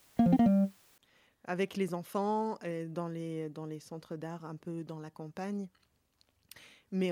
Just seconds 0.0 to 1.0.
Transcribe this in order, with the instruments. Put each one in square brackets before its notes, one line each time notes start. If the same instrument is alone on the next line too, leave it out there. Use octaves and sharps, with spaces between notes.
[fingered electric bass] A#3
F3
C4
A#3
G3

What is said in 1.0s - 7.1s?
avec les enfants dans les, dans les centres d'art un peu dans la campagne. Mais